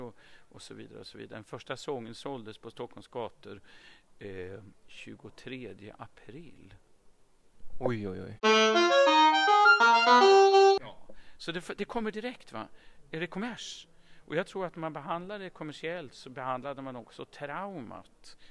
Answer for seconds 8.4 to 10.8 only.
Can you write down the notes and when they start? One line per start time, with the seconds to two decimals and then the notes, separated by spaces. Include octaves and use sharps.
8.44 A3
8.75 F4
8.91 C#5
9.07 D#4
9.34 G5
9.47 G#4
9.65 F6
9.80 A#3
9.94 F5
10.07 B3
10.21 G4
10.53 G4